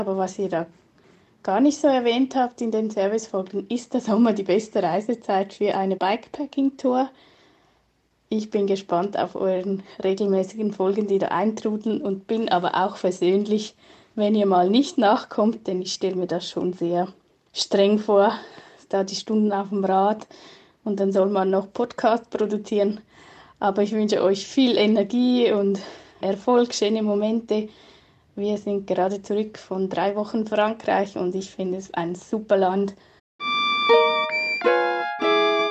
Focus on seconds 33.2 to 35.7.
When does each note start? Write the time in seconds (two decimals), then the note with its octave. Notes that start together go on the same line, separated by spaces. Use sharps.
33.43 D6
33.89 A#4 D#5
34.32 D7
34.64 F4 B4 C#5 F5 G#5
35.22 E4 G#4 E5 D6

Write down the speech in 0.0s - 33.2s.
Aber was ihr da gar nicht so erwähnt habt in den Servicefolgen, ist der Sommer die beste Reisezeit für eine Bikepacking-Tour. Ich bin gespannt auf euren regelmäßigen Folgen, die da eintrudeln und bin aber auch versöhnlich, wenn ihr mal nicht nachkommt, denn ich stelle mir das schon sehr streng vor, da die Stunden auf dem Rad und dann soll man noch Podcast produzieren. Aber ich wünsche euch viel Energie und Erfolg, schöne Momente. Wir sind gerade zurück von drei Wochen Frankreich und ich finde es ein super Land.